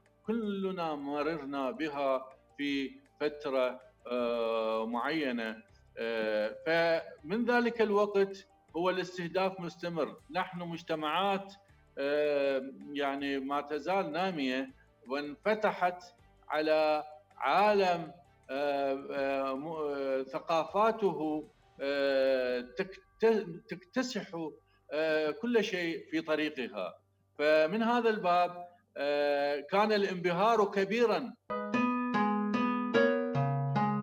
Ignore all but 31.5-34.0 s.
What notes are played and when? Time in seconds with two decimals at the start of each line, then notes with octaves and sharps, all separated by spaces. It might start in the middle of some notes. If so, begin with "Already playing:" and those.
Already playing: G#3 B4 D#5
31.74 B3
32.14 G#3
32.54 B3
32.94 B3 A#4 C#5
33.35 C#3
33.76 G#3